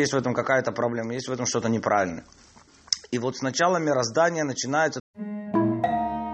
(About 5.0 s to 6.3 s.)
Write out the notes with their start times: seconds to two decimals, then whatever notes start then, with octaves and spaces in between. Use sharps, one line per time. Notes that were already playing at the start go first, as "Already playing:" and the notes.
5.15 G#3
5.54 A#2 G#3 E4
5.84 D2 D#4 F5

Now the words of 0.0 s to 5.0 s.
есть в этом какая-то проблема, есть в этом что-то неправильное. И вот с начала мироздания начинается